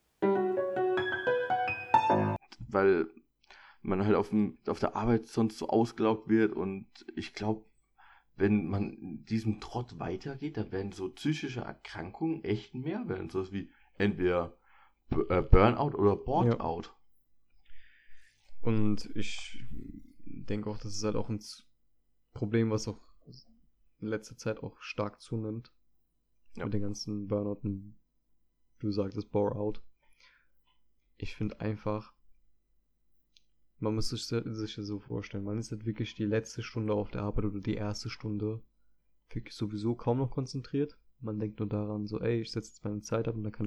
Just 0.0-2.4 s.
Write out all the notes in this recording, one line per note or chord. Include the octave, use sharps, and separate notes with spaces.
G3
F#4
C#5
F#4
G#6
G6
B4
F#5
D#7
A5
G#1